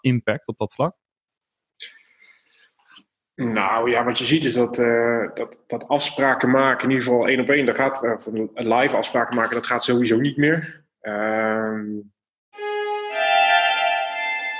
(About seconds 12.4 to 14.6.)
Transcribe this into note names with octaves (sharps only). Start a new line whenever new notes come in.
G#4
E5 F5 G5 A5
A5 C7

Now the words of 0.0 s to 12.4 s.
impact op dat vlak? Nou ja, wat je ziet is dat, uh, dat, dat afspraken maken, in ieder geval één op één, dat gaat, uh, live afspraken maken, dat gaat sowieso niet meer. Ehm,